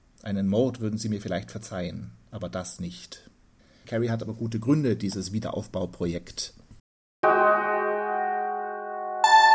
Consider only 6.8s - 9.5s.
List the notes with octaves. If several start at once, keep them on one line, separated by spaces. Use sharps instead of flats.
G#3 F#4 G5
A5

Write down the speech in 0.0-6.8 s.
Einen Mord würden sie mir vielleicht verzeihen, aber das nicht. Carrie hat aber gute Gründe, dieses Wiederaufbauprojekt